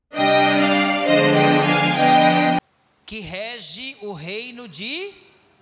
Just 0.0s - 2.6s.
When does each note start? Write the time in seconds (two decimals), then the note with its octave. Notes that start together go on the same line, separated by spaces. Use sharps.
0.16 C3 G3 D4 D#5 G5
0.61 D5 F5
1.06 D3 F3 G#3 B3 D4 C5 D#5
1.36 D#5 G5
1.65 F5 G#5
1.95 F3 B3 D4 D#5 G5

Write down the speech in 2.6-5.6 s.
que rege o reino de